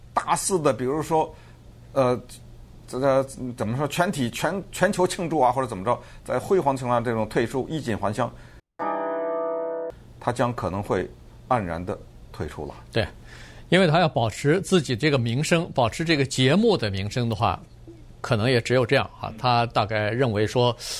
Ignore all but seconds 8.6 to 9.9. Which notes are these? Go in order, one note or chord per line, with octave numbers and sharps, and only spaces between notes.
E3 G3 D4 D#4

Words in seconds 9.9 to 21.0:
他将可能会黯然的退出了。对，因为他要保持自己这个名声，保持这个节目的名声的话，可能也只有这样啊。他大概认为说，